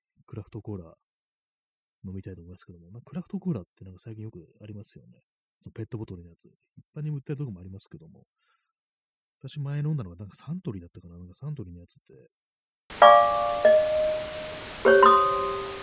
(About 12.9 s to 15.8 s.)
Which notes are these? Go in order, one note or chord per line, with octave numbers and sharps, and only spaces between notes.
D5 F5 G#5 C#6 D6
D#5
G4 C5 C#5
C6 D#6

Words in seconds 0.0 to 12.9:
クラフトコーラ飲みたいと思いますけども、まあ、クラフトコーラってなんか最近よくありますよね。ペットボトルのやつ。一般に売ってるとこもありますけども、私前飲んだのがなんかサントリーだったかななんかサントリーのやつって。